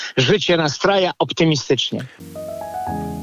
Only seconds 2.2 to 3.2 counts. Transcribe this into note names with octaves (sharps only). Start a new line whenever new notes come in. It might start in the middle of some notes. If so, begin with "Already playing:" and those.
Already playing: F#2 E3 A#3
D#5
E5
G#5
F#5
E2 C#3 G#3 G#5